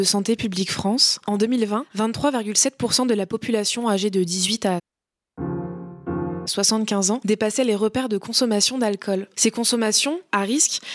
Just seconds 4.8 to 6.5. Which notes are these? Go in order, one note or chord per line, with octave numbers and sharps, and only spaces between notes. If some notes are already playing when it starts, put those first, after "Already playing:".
D#2 C#3 F3
D#2 C#3 F3